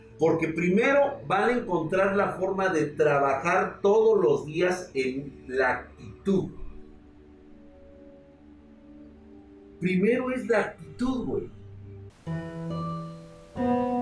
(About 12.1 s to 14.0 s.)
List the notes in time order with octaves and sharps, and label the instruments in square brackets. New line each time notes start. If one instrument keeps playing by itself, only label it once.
[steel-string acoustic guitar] E3 B4
D5
[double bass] B3 [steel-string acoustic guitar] C4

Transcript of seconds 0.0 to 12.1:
porque primero van a encontrar la forma de trabajar todos los días en la actitud. Primero es la actitud, güey.